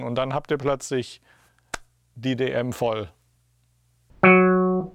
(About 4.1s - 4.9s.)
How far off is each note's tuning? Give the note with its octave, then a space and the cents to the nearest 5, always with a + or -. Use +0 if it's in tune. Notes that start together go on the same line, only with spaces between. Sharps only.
F#3 -5